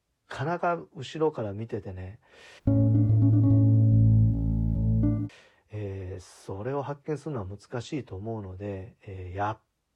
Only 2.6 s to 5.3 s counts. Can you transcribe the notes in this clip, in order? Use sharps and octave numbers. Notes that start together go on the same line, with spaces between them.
A2 C#4
D4
A2
C#4
D4
C#4
A2
A1
A1
A2
D4